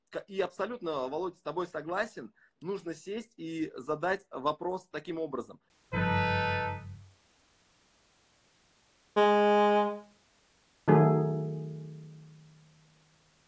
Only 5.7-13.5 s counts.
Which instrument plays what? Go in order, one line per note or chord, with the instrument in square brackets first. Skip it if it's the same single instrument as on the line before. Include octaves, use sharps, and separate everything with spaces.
[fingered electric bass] F#1 G2 F3 [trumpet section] D#4 A4 B4
[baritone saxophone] G#3
[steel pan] D#3 F#3 A3 G#4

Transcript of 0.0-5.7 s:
И абсолютно, Володя, с тобой согласен– нужно сесть и задать вопрос таким образом.